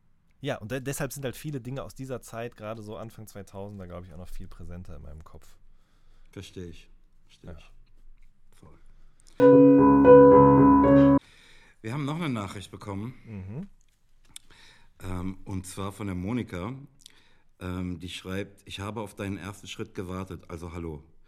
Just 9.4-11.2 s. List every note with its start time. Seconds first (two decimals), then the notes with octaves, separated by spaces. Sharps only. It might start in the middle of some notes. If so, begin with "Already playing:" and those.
Already playing: C#3 B4
9.52 C#3
9.78 C#2
10.04 C#3 B4
10.31 C#2
10.57 C#2
10.83 C#3 C#5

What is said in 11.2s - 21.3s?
Wir haben noch eine Nachricht bekommen. Mhm. Ähm, und zwar von der Monika. Ähm, die schreibt, ich habe auf deinen ersten Schritt gewartet, also hallo.